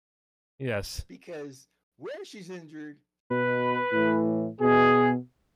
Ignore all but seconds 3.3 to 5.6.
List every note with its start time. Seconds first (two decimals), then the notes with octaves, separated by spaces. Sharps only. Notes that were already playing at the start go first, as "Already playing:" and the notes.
Already playing: B2 B4
3.92 A2 E3
4.60 B2 G#4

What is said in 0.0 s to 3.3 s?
Yes. because where she's injured